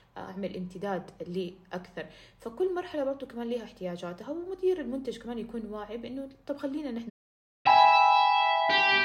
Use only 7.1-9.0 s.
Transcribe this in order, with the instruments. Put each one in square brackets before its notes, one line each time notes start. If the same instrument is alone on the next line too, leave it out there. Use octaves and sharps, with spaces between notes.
[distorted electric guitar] E5 [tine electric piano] G5 G#5 B5
[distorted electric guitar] G4